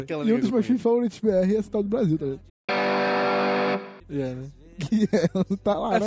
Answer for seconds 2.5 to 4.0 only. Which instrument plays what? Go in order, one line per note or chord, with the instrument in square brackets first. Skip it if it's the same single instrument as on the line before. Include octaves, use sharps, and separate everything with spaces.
[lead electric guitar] G3 B3